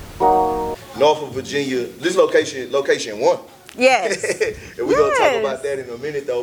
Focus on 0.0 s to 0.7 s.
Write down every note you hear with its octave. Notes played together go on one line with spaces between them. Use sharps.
F#3 A#3 D#4 F#4